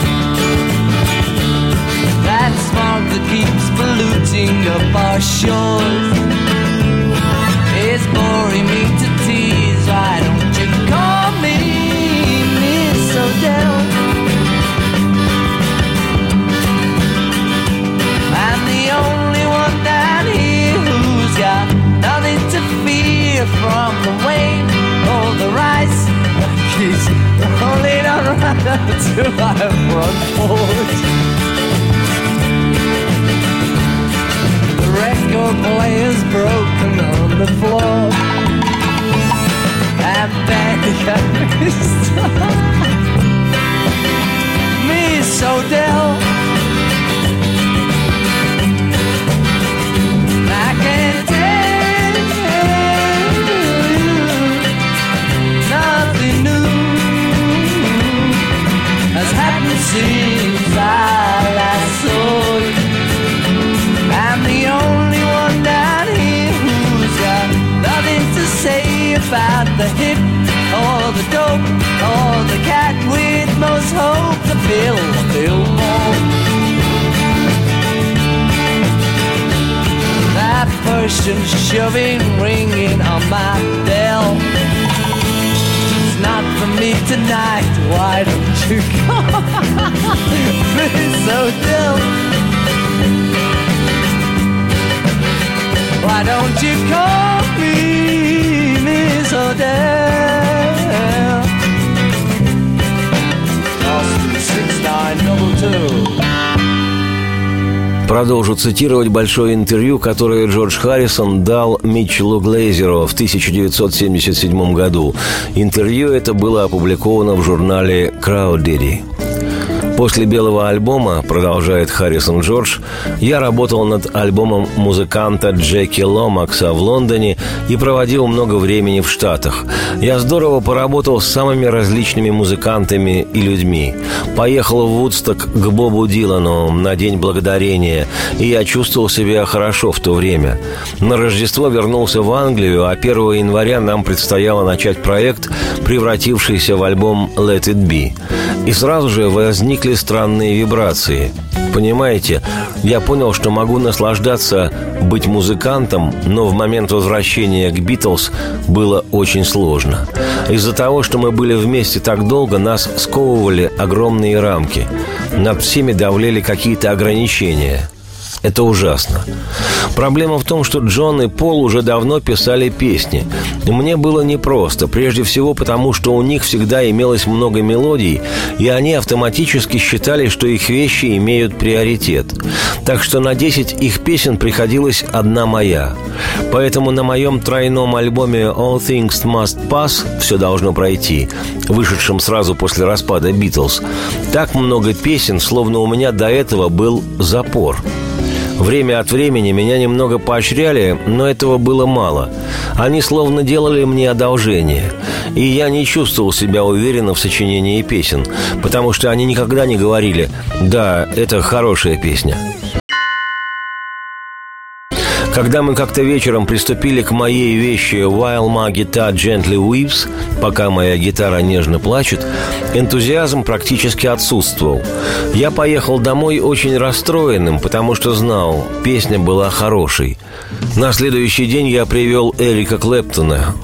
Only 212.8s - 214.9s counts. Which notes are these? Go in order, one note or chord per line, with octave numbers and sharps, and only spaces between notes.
C6 F#6 A6 A#6 C7 F#7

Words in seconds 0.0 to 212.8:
That smog that keeps polluting up our shores is boring me to tears. Why don't you call me Miss Odell? feel from the wave all the rice. He's rolling around until I run forward. The record player's broken on the floor. I beg you, Me Miss Odell. Persian shoving ringing on my bell. It's not for me tonight. Why don't you come? Miss Odell? Oh, Why don't you call me Miss Odell? Austin 6922. Продолжу цитировать большое интервью, которое Джордж Харрисон дал Митчеллу Глейзеру в 1977 году. Интервью это было опубликовано в журнале «Краудири». После белого альбома, продолжает Харрисон Джордж, я работал над альбомом музыканта Джеки Ломакса в Лондоне и проводил много времени в Штатах. Я здорово поработал с самыми различными музыкантами и людьми. Поехал в Вудсток к Бобу Дилану на День Благодарения, и я чувствовал себя хорошо в то время. На Рождество вернулся в Англию, а 1 января нам предстояло начать проект, превратившийся в альбом «Let It Be». И сразу же возникли странные вибрации. Понимаете, я понял, что могу наслаждаться быть музыкантом, но в момент возвращения к «Битлз» было очень сложно. Из-за того, что мы были вместе так долго, нас сковывали огромные рамки. Над всеми давлели какие-то ограничения– это ужасно. Проблема в том, что Джон и Пол уже давно писали песни. Мне было непросто, прежде всего потому, что у них всегда имелось много мелодий, и они автоматически считали, что их вещи имеют приоритет. Так что на 10 их песен приходилась одна моя. Поэтому на моем тройном альбоме «All Things Must Pass» «Все должно пройти», вышедшем сразу после распада «Битлз», так много песен, словно у меня до этого был запор– Время от времени меня немного поощряли, но этого было мало. Они словно делали мне одолжение. И я не чувствовал себя уверенно в сочинении песен, потому что они никогда не говорили «Да, это хорошая песня».